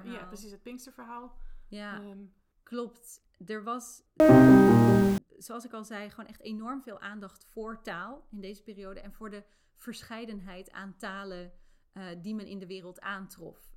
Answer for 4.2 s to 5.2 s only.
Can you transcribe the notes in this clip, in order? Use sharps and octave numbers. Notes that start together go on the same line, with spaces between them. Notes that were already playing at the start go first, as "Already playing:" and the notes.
Already playing: D#4
C3
G3
A#2
G3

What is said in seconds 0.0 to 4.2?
Ja, precies, het Pinksterverhaal. Ja. Um, Klopt. Er was,